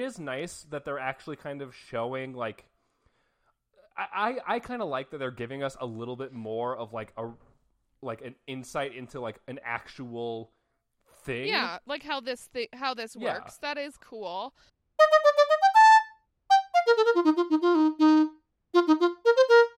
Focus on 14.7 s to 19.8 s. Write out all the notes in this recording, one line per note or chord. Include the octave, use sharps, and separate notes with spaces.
D#5
D#5
D5
D5
D#5
G5
A5
G5
F5
A#4
A4
A#4
F4
D#4
F4
D#4
F4
D#4
D#4
F4
D#4
F4
A#4
C5
A#4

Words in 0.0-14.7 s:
is nice that they're actually kind of showing like I, I, I kind of like that they're giving us a little bit more of like a like an insight into like an actual thing. Yeah, like how this thi- how this Yeah. works. That is cool.